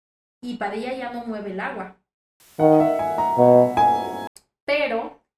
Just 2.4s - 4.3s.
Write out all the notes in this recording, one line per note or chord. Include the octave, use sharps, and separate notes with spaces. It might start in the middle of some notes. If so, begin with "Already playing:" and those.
D#3 F#5
E5
G#5
A#5
B2
G#5